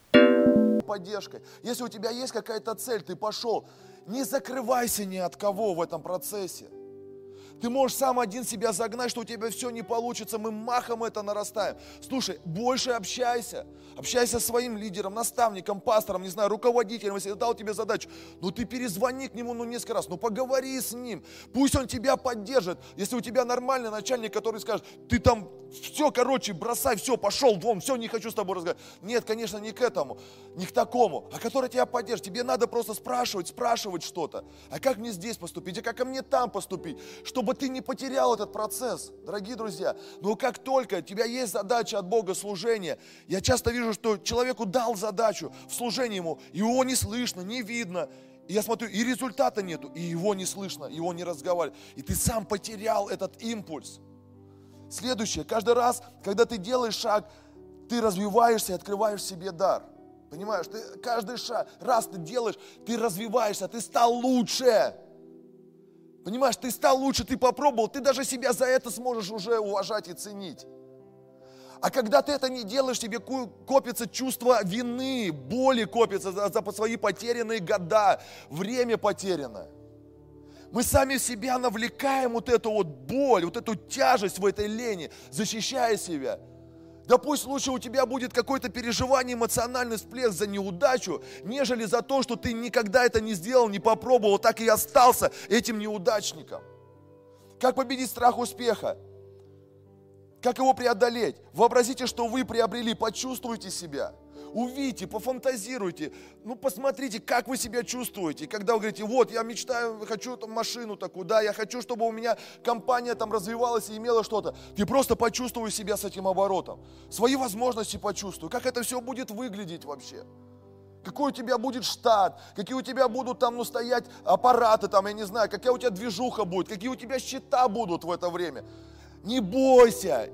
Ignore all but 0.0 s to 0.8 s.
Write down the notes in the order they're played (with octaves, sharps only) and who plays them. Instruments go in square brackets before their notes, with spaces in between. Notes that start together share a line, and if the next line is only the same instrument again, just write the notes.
[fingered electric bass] B3 [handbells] C4 E4 G4 B4 D5
[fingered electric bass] B3
A3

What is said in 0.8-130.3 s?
и поддержкой. Если у тебя есть какая-то цель, ты пошел, не закрывайся ни от кого в этом процессе. Ты можешь сам один себя загнать, что у тебя все не получится, мы махом это нарастаем. Слушай, больше общайся. Общайся с своим лидером, наставником, пастором, не знаю, руководителем, если дал тебе задачу. Ну ты перезвони к нему ну несколько раз, ну поговори с ним. Пусть он тебя поддержит. Если у тебя нормальный начальник, который скажет, ты там все, короче, бросай, все, пошел вон, все, не хочу с тобой разговаривать. Нет, конечно, не к этому, не к такому, а который тебя поддержит. Тебе надо просто спрашивать, спрашивать что-то. А как мне здесь поступить, а как ко мне там поступить, чтобы ты не потерял этот процесс, дорогие друзья. Но как только у тебя есть задача от Бога служения, я часто вижу, что человеку дал задачу в служении ему, его не слышно, не видно, и я смотрю, и результата нету, и его не слышно, его не разговаривает. И ты сам потерял этот импульс. Следующее, каждый раз, когда ты делаешь шаг, ты развиваешься и открываешь себе дар. Понимаешь, ты каждый шаг, раз ты делаешь, ты развиваешься, ты стал лучше. Понимаешь, ты стал лучше, ты попробовал, ты даже себя за это сможешь уже уважать и ценить. А когда ты это не делаешь, тебе копится чувство вины, боли копится за, за свои потерянные года, время потерянное. Мы сами себя навлекаем вот эту вот боль, вот эту тяжесть в этой лени, защищая себя. Да пусть лучше у тебя будет какое-то переживание, эмоциональный всплеск за неудачу, нежели за то, что ты никогда это не сделал, не попробовал, так и остался этим неудачником. Как победить страх успеха? Как его преодолеть? Вообразите, что вы приобрели, почувствуйте себя. Увидите, пофантазируйте. Ну, посмотрите, как вы себя чувствуете. Когда вы говорите, вот, я мечтаю, хочу там машину такую, да, я хочу, чтобы у меня компания там развивалась и имела что-то. Ты просто почувствуй себя с этим оборотом. Свои возможности почувствуй. Как это все будет выглядеть вообще какой у тебя будет штат, какие у тебя будут там, ну, стоять аппараты, там, я не знаю, какая у тебя движуха будет, какие у тебя счета будут в это время. Не бойся